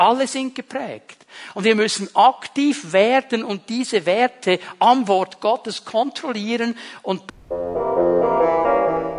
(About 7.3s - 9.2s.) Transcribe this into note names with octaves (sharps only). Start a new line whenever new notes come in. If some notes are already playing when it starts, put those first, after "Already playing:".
F2
C3 E3 A#3
F2
C3 E3 A#3
E3
G3 A#3 C#4
E3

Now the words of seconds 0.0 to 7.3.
alle sind geprägt. Und wir müssen aktiv werden und diese Werte am Wort Gottes kontrollieren und